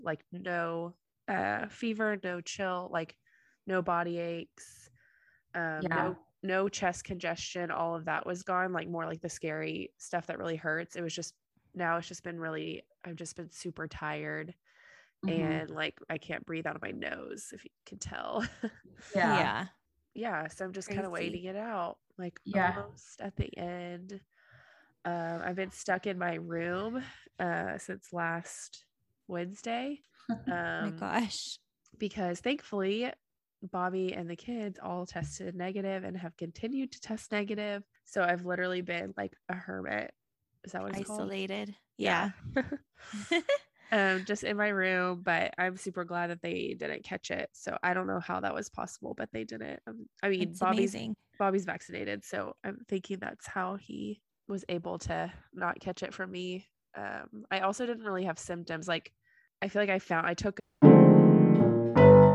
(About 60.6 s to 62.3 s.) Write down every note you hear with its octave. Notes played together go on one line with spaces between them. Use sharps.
D3 D#3 F3 G#3 A3 C4
A#2
G1 B4